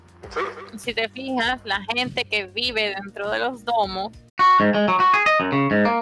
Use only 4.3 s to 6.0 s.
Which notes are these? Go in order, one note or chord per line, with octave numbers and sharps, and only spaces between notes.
F#4
G#2
G#3
F#3
F#4
G#4
D#5
F#2
C#3
G#2
A#3